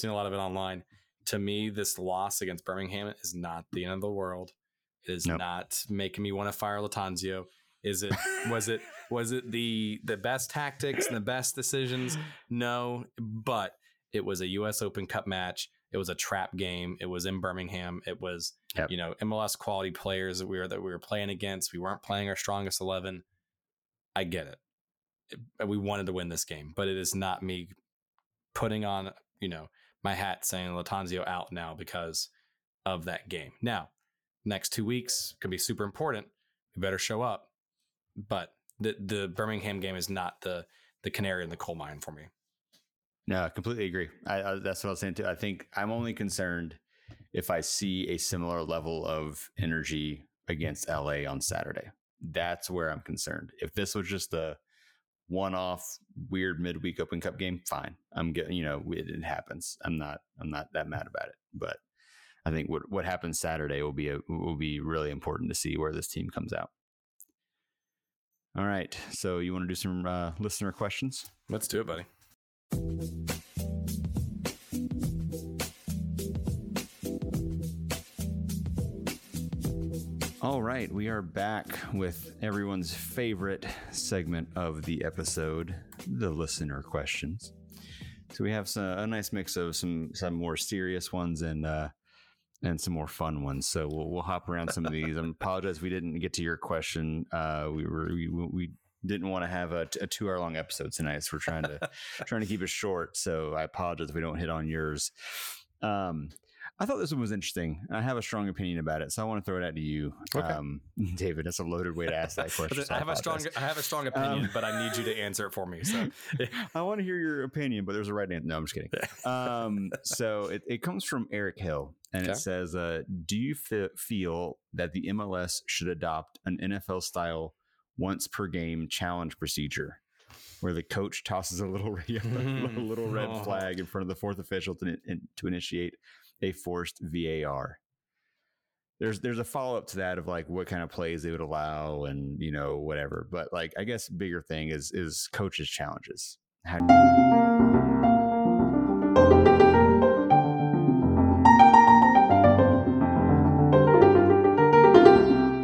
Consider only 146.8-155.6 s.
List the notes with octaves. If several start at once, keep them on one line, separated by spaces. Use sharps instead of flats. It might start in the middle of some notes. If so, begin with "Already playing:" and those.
Already playing: F2
C3 F5
C3
C3
A#3
A#3
C2
C2
A#3
A#2 F5
A#3
A#3
F3
C2
D4
G3
D4
F1 C5
F1 G4
F1 G4
F1 G4
A#2 A#4
G3
G3 C5
D4
D3 G5
D3
D3
F3
C3
F1
F2
C3
A#2 A#5
A#3 G5
A#3 A#5
A#1 A#5
C4 A#5
G3 G5
G2 F5
G1 D5
F2 C5
C3
C3
F2
F1
D3
F2
D3
G3 C5
G3 A#4
F4
G2 G4
G3 F4
D4 G4
D4 G4
D3 A#4
A#3 A#4
G3 G4
F4
C3 G4
C2
C3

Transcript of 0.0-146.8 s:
seen a lot of it online. To me, this loss against Birmingham is not the end of the world. It is nope. not making me want to fire Lattanzio. Is it? Was it? Was it the the best tactics and the best decisions? No, but it was a U.S. Open Cup match. It was a trap game. It was in Birmingham. It was yep. you know MLS quality players that we were that we were playing against. We weren't playing our strongest eleven. I get it. it. We wanted to win this game, but it is not me putting on you know my hat saying Lattanzio out now because of that game. Now, next two weeks could be super important. We better show up. But the the Birmingham game is not the the canary in the coal mine for me. No, I completely agree. I, I, that's what I was saying too. I think I'm only concerned if I see a similar level of energy against LA on Saturday. That's where I'm concerned. If this was just a one off weird midweek Open Cup game, fine. I'm getting, you know, it, it, happens. I'm not, I'm not that mad about it. But I think what what happens Saturday will be a will be really important to see where this team comes out. All right, so you want to do some uh, listener questions? Let's do it, buddy. All right, we are back with everyone's favorite segment of the episode, the listener questions. So we have some, a nice mix of some some more serious ones and uh, and some more fun ones. So we'll, we'll hop around some of these. I apologize we didn't get to your question. Uh, we were we, we didn't want to have a, a two hour long episode tonight, so we're trying to trying to keep it short. So I apologize if we don't hit on yours. Um, I thought this one was interesting. I have a strong opinion about it, so I want to throw it out to you, okay. um, David. That's a loaded way to ask that question. I, have a strong, I have a strong opinion, um, but I need you to answer it for me. So I want to hear your opinion, but there's a right answer. No, I'm just kidding. Um, so it, it, comes from Eric Hill, and okay. it says, uh, "Do you f- feel that the MLS should adopt an NFL style once per game challenge procedure?" Where the coach tosses a little, a mm-hmm. little red oh. flag in front of the fourth official to, to initiate a forced VAR. There's there's a follow up to that of like what kind of plays they would allow and you know whatever. But like I guess bigger thing is is coaches challenges. How